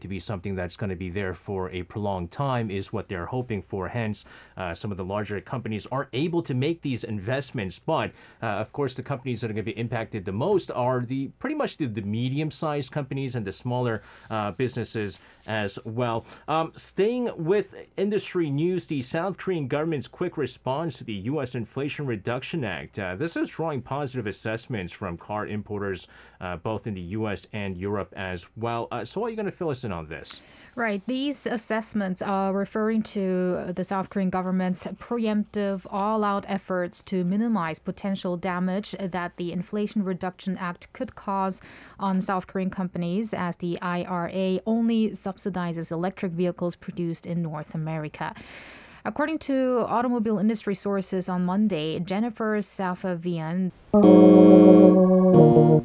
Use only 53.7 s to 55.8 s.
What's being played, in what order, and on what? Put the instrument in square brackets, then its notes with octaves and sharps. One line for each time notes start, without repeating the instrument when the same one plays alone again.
[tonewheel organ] G#3
[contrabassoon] G#2 [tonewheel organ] F#3
[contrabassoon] A#2 [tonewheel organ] D#3
[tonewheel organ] D#3